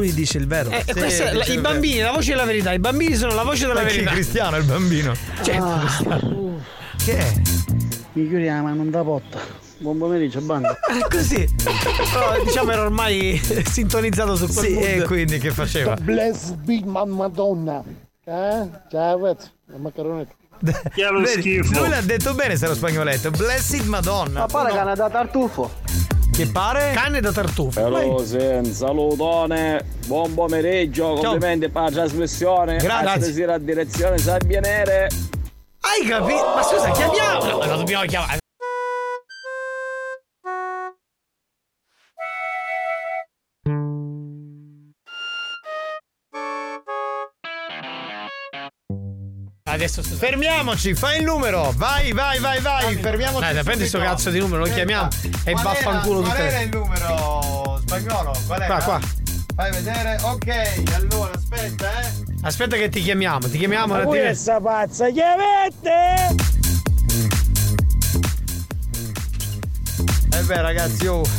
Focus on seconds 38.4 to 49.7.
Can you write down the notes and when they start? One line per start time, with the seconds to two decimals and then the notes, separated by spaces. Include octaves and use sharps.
38.62 B4
39.30 G6
39.45 C5
40.45 F#4
42.18 E5 F#5
43.66 D3
45.10 F6
45.66 D#5
46.34 D4 A4 C#5 C#6 D6
46.88 G#4 C#5
47.45 E4
47.70 D#2
47.83 C3 E3
48.08 G#2
48.27 C#5
48.54 C#3
48.90 G2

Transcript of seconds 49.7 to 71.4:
Adesso Fermiamoci, fai il numero. Vai, vai, vai, vai. Fermiamoci. Dai, dai, prendi sto subito. cazzo di numero, lo chiamiamo e Qual vaffanculo tutte Qual era il numero spagnolo? Qual era? Qua, qua. Fai vedere. Ok, allora aspetta, eh. Aspetta che ti chiamiamo, ti chiamiamo Ma un voi attimo. sta pazza, che Eh beh ragazzi, oh,